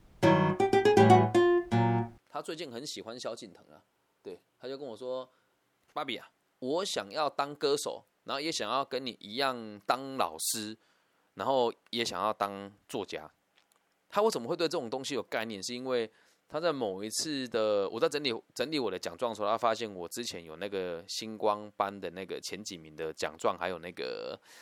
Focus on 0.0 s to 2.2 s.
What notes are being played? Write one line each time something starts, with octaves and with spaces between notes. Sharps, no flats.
G2 D#3 F#3 E4
G4
G4
G#4
A2 E3 G3 G4
F#4
F4
A#2 F#3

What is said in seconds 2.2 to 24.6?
他最近很喜欢萧敬腾啊，对，他就跟我说。芭比啊，我想要当歌手，然后也想要跟你一样当老师，然后也想要当作家。他为什么会对这种东西有概念？是因为他在某一次的我在整理整理我的奖状的时候，他发现我之前有那个星光班的那个前几名的奖状，还有那个